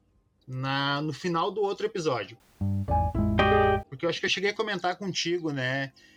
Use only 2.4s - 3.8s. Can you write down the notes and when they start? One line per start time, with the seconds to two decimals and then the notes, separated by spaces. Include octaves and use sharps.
2.61 G2
2.88 G#1 E2 G#2 D5 G#5
3.15 A1 F2 G#3 E4
3.39 F#4 G4 D5 D#5
3.51 G#4